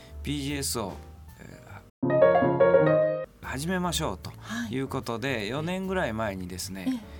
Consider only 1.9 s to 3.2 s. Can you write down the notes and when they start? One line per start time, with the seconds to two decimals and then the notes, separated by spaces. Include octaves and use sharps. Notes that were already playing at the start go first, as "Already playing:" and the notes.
2.03 C#3 F3
2.10 D#5
2.22 F2 A#4 C#5
2.35 C#5 F5
2.42 C#3 F3
2.60 F2 A#4 C#5
2.74 A#4 C#5
2.80 D#3
2.86 C5 D#5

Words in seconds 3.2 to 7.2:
始めましょうとはい。いうことで4年ぐらい前にですね、